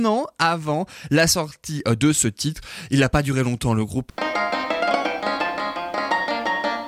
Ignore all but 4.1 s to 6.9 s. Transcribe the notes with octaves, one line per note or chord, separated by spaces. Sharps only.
C4 D#4
G#3 F5
C4 D#4
E3 E5
F5
G#3
C#4 F#5
E3 G5
G#3 C#4
F3 A5
G#3 C#4
F3
G#3 C#4
F#3 A#5
A#3 D4
F#3 A#5
A#3 D4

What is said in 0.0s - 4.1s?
an avant la sortie euh, de ce titre. Il n'a pas duré longtemps le groupe,